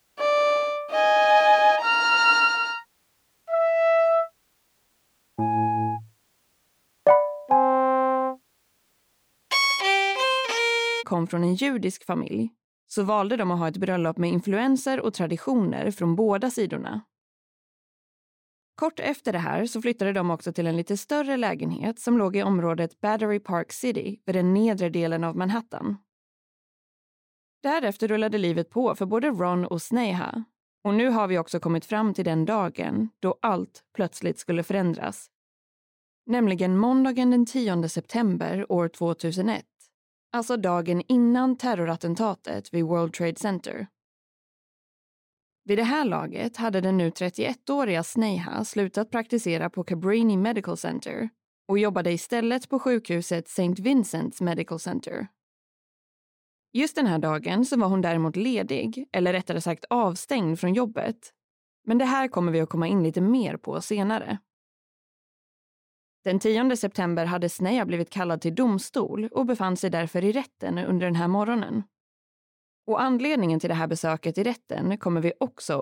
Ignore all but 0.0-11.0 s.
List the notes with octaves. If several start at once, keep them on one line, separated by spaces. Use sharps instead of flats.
D5
D#5 G#5
A#5 F6
E5
A2 G#5
D5 F#5 B5
C4 G#5
C#6
G4
C5
A#4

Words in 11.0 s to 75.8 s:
kom från en judisk familj så valde de att ha ett bröllop med influenser och traditioner från båda sidorna. Kort efter det här så flyttade de också till en lite större lägenhet som låg i området Battery Park City vid den nedre delen av Manhattan. Därefter rullade livet på för både Ron och Sneha. Och nu har vi också kommit fram till den dagen då allt plötsligt skulle förändras. Nämligen måndagen den 10 september år 2001. Alltså dagen innan terrorattentatet vid World Trade Center. Vid det här laget hade den nu 31-åriga Sneha slutat praktisera på Cabrini Medical Center och jobbade istället på sjukhuset St. Vincent's Medical Center. Just den här dagen så var hon däremot ledig, eller rättare sagt avstängd från jobbet. Men det här kommer vi att komma in lite mer på senare. Den 10 september hade Sneha blivit kallad till domstol och befann sig därför i rätten under den här morgonen. Och anledningen till det här besöket i rätten kommer vi också